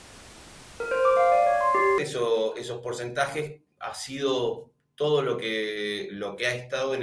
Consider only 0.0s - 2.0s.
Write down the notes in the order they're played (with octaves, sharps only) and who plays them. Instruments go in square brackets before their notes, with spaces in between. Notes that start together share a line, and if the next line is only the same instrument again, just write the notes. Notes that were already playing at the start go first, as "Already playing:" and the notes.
[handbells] A#4
C5
D6
F5
D5
C#5
C6
G4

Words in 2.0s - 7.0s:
esos porcentajes ha sido todo lo que, lo que ha estado en